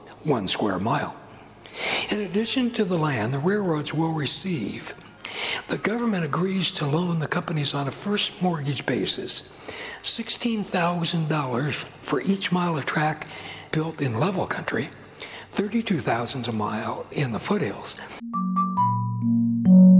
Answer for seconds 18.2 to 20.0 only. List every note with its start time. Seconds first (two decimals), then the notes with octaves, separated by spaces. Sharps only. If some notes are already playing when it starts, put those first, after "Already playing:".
Already playing: A#3
18.34 F#3 D6
18.56 D6
18.77 A#2 B5
19.22 A#3
19.65 F#3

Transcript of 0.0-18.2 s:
one square mile. In addition to the land the railroads will receive, the government agrees to loan the companies on a first mortgage basis $16,000 for each mile of track built in level country, 32,000 a mile in the foothills,